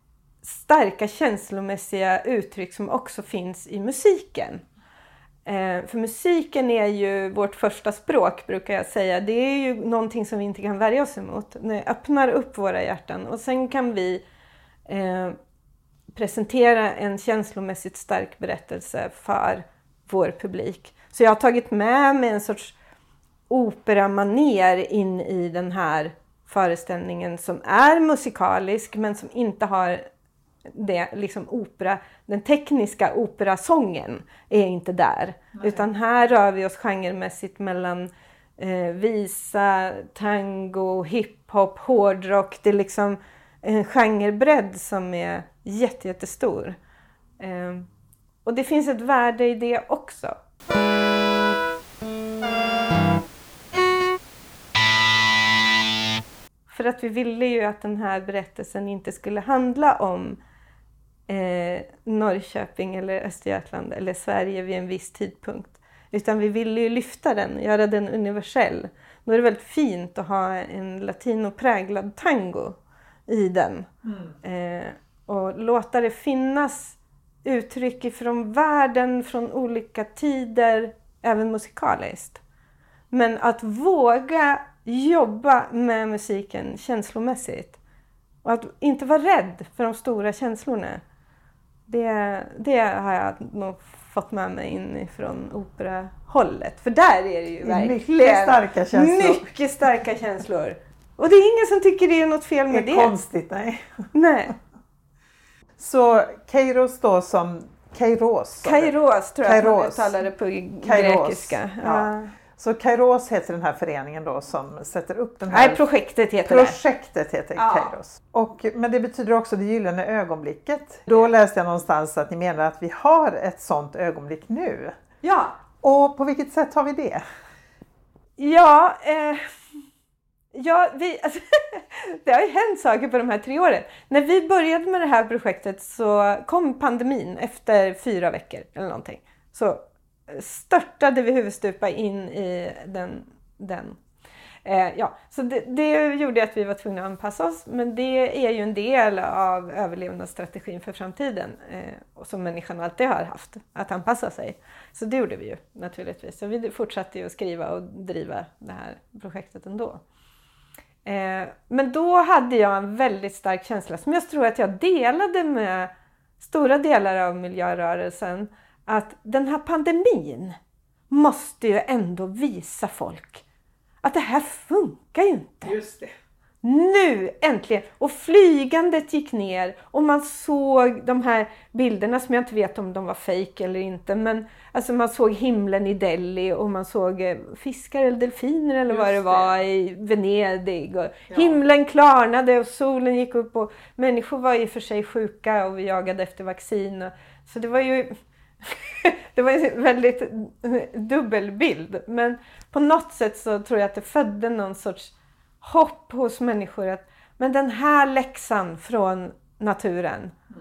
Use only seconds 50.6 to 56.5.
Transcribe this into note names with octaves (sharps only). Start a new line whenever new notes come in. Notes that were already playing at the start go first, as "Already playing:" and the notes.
G#3 E4 B4 D5
A3
G3 A#3 F5
G2 E3
F#4
A2 B5